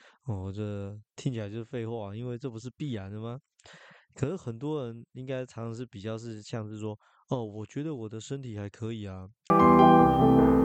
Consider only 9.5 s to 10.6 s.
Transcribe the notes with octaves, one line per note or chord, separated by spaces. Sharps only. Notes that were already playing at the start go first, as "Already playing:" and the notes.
Already playing: E3 G3 D6
E2 C6
E3 G3 G5
C2
C3 E3 A3
C2